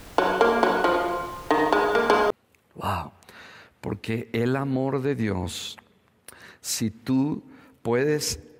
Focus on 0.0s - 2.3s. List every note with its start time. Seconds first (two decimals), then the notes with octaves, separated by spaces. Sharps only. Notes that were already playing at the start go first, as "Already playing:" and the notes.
0.18 F#3
0.41 A#3
0.63 F#3
0.84 F3
1.51 D#3
1.72 G#3
1.95 A#3
2.10 G#3